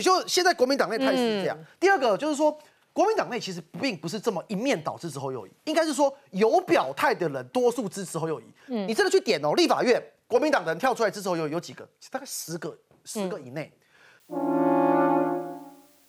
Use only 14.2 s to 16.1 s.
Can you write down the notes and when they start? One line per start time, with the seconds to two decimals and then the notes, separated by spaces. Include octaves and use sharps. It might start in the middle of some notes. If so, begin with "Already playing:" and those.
14.32 E3 C#4 D4 F4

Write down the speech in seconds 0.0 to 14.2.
就现在国民党内态势是这样。第二个就是说，国民党内其实并不是这么一面倒支持侯友谊，应该是说有表态的人多数支持侯友谊。嗯，你真的去点哦，立法院国民党的人跳出来支持侯友谊有几个？大概十个，十个以内。